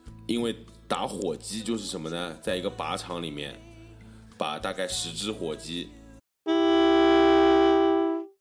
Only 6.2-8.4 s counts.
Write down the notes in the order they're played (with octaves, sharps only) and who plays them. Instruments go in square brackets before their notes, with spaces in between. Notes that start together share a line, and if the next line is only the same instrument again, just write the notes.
[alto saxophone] E4 [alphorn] G4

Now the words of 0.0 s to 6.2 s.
因为打火机就是什么呢？在一个靶场里面，把大概十只火机